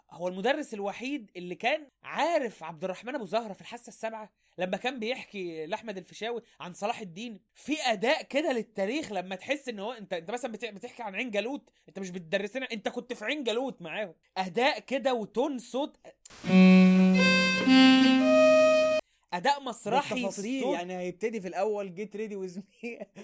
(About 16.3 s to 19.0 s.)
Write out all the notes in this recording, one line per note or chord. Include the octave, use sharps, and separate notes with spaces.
F#3
C5
C4
D#5